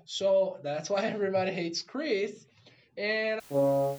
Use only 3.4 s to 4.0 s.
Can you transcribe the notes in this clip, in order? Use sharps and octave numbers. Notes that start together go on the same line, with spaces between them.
C#3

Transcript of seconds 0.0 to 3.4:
So that's why everybody hates Chris. And